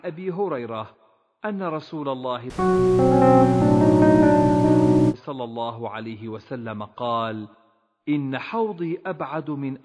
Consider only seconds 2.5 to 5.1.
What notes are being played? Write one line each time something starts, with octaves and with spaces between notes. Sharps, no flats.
F#3 F#4
B2
F#3 C4
C#4
B2 C4
F#3
A2 D4
F#3 D#4
A2 D#4
F#3 D4
B2
F#3 D#4
B2